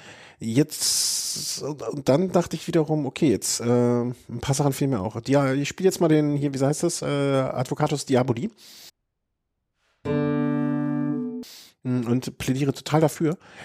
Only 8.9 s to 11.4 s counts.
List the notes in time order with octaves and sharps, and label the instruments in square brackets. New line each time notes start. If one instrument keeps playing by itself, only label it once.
[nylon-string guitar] D3 [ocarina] B3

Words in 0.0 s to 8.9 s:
Jetzt, und dann dachte ich wiederum, okay, jetzt, äh, ein paar Sachen fehlen mir auch. Ja, ich spiele jetzt mal den, hier, wie heißt das, äh, Advocatus Diaboli